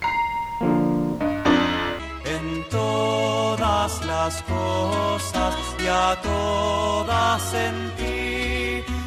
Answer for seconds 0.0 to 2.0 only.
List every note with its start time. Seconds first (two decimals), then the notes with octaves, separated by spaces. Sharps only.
0.02 A#5 C7
0.61 D3 F3 A#3
1.21 G2 D#5
1.45 F2 D4 D#4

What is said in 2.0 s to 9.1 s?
en todas las cosas y a todas en ti,